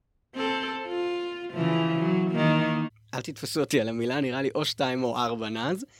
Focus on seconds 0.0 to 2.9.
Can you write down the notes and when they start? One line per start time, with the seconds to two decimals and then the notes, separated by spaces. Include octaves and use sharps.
0.35 C4 A4
0.88 F4
1.52 C#3 E3 F3
1.99 F#3
2.31 D#3 A#3